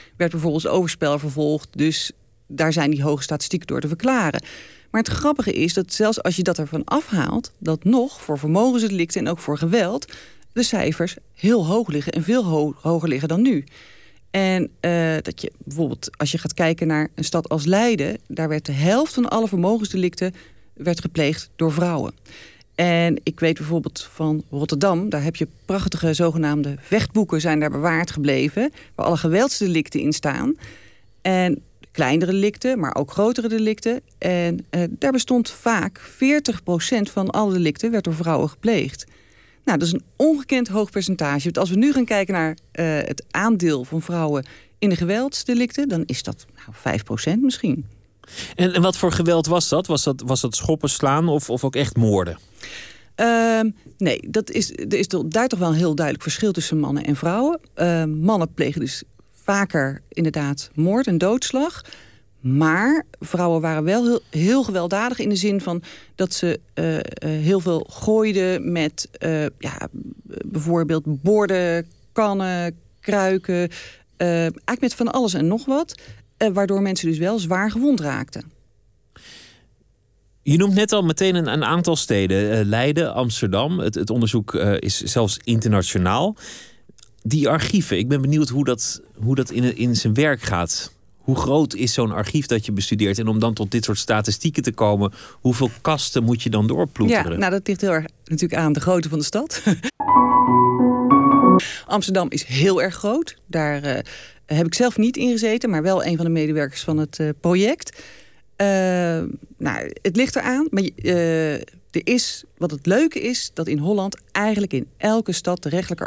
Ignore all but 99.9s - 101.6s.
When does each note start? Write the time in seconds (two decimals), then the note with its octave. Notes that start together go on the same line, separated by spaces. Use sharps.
100.00 G#5
100.08 B5
100.16 B3 C#6
100.31 B5
100.47 B2 B5
100.79 B3
101.10 C#3 C#6
101.31 C#6
101.42 F#3 B3